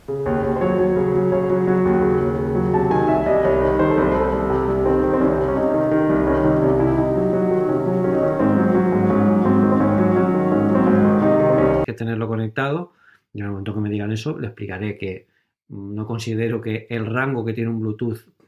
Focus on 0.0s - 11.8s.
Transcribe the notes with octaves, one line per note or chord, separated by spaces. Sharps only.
C#3
D#2 C#5
D#2
C5
F#3 C#5
F#3
C#3
F#3
C#3 C#5
F#3
F#3
D#2
C#3
D#2
C#3
F#3
C3 A5
D#3 G#5
C2 E5
C2 D#5
C2 C#5
D#3
D#3 C5
A4
C2 C5
C2 A4
C2
C3
C2
D#3 C4
D#3
C4
C2 C#4
C3
C#4
C3 D#4
D#3
D#3
C2
D#3 C#4
C3 D#4
C2
C3 E4
C3 D#4
F#3
F#3
D#3
C3 C#4
F#3
D#3 C#4
D#4
D#3 C#4
G#2 C4
F#3
F#3 C#4
G#2
G#2 C#4
F#3
G#2 C4
D#3
C4
G#2 C#4
F#3
F#3 C#4
D#3
G#2 C#4
F#3
C4
G#2
D#3 D#4
C3 D#4
D#3 D#4
C4
C2 C#4